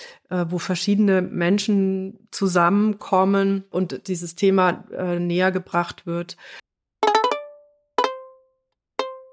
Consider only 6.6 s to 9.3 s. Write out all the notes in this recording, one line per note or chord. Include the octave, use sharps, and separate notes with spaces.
A4
G#4
A4
B4
D5
B4
C5
C5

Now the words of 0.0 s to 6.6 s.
äh, wo verschiedene Menschen zusammenkommen und dieses Thema äh, näher gebracht wird.